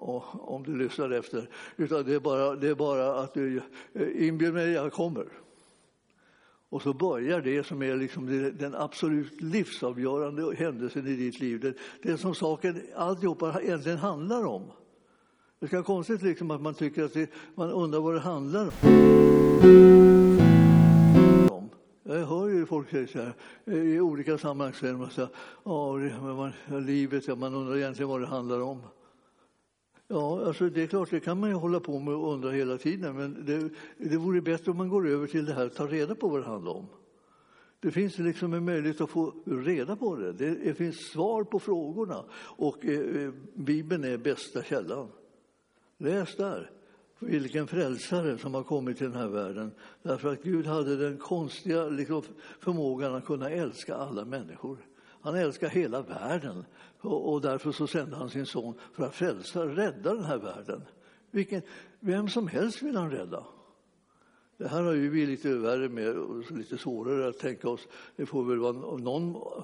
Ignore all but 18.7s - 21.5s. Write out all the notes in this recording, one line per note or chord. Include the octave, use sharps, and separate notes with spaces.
D3 A3 C4 F#4
F#3 C4 F#4
A2 E3 B3
F#3 C4 E4